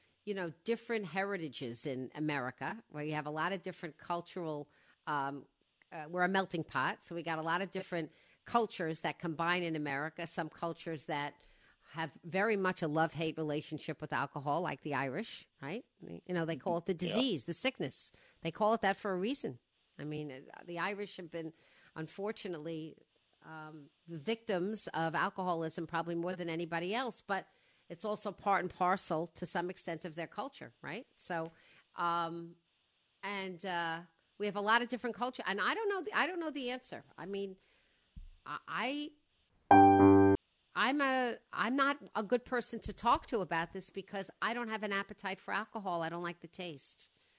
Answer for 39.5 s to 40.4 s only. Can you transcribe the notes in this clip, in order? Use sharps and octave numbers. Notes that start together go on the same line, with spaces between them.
G2 G5
G2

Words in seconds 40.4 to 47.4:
I'm a I'm not a good person to talk to about this because I don't have an appetite for alcohol. I don't like the taste.